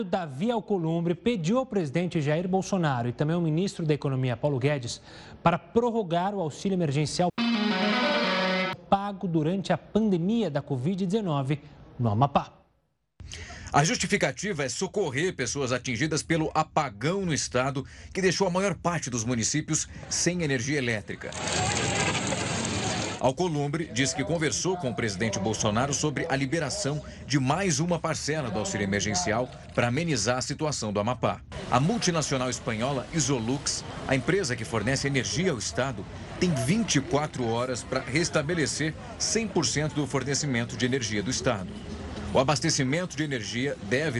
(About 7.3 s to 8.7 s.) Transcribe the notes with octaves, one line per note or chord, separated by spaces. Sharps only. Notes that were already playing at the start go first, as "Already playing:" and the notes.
A#3
G#3
F#3
G#3
B3
D4
A#3
F#3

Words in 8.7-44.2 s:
pago durante a pandemia da Covid-19 no Amapá. A justificativa é socorrer pessoas atingidas pelo apagão no estado, que deixou a maior parte dos municípios sem energia elétrica. Alcolumbre diz que conversou com o presidente Bolsonaro sobre a liberação de mais uma parcela do auxílio emergencial para amenizar a situação do Amapá. A multinacional espanhola Isolux, a empresa que fornece energia ao Estado, tem 24 horas para restabelecer 100% do fornecimento de energia do Estado. O abastecimento de energia deve